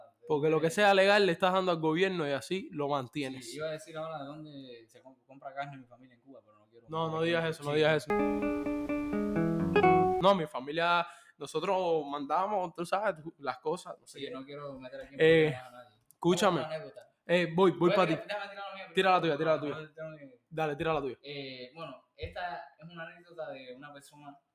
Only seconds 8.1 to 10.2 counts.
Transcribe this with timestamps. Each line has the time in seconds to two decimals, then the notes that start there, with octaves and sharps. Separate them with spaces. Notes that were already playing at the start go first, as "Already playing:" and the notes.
Already playing: G#3 G#4
8.19 D4
8.42 D4
8.66 D4
8.89 D4
9.13 G#3
9.36 E3
9.60 F#2
9.76 G#4
9.83 E3 F#4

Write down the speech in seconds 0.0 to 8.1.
de Porque lo que sea legal le estás dando al gobierno y así lo sí, mantienes. iba a decir ahora de dónde se comp- compra carne mi familia en Cuba, pero no quiero... No, no digas eso, no digas eso.